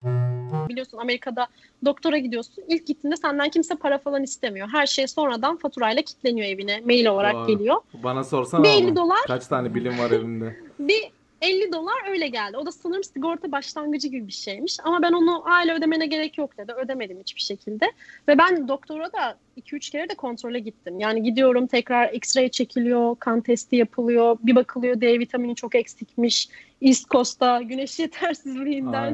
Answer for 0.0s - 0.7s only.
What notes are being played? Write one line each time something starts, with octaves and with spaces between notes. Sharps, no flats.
B2
D#3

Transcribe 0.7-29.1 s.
Biliyorsun Amerika'da doktora gidiyorsun. İlk gittiğinde senden kimse para falan istemiyor. Her şey sonradan faturayla kilitleniyor evine. Mail olarak Doğru. geliyor. Bana sorsana Bir 50 ama. dolar. Kaç tane bilim var evinde? Bir 50 dolar öyle geldi. O da sanırım sigorta başlangıcı gibi bir şeymiş. Ama ben onu aile ödemene gerek yok dedi. Ödemedim hiçbir şekilde. Ve ben doktora da 2-3 kere de kontrole gittim. Yani gidiyorum tekrar x-ray çekiliyor, kan testi yapılıyor. Bir bakılıyor D vitamini çok eksikmiş. East Coast'ta güneş yetersizliğinden.